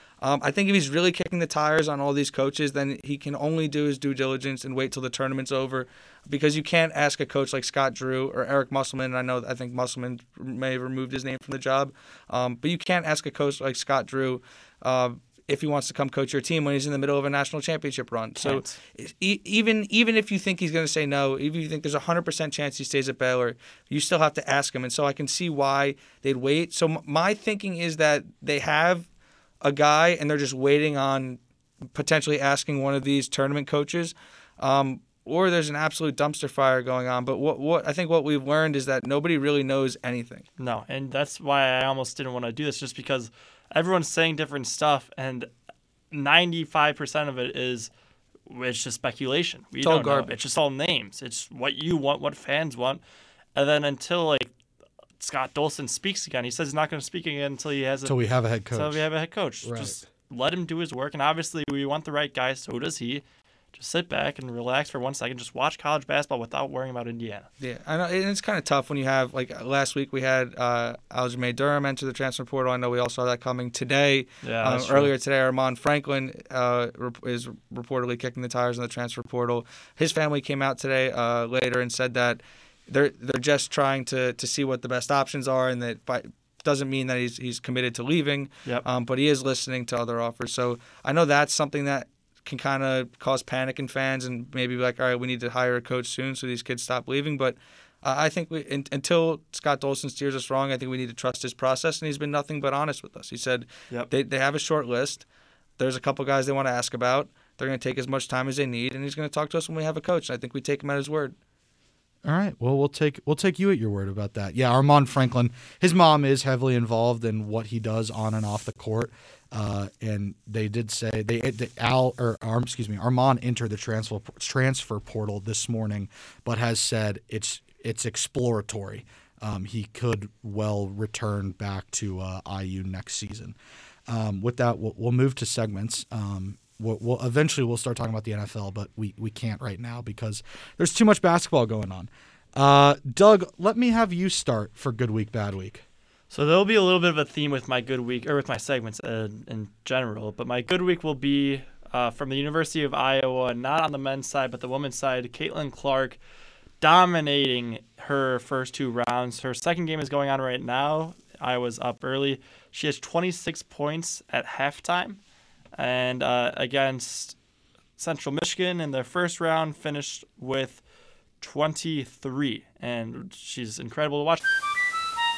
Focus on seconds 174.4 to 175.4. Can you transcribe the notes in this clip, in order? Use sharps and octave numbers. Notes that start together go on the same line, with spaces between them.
G6
D6
B6
E6
A#5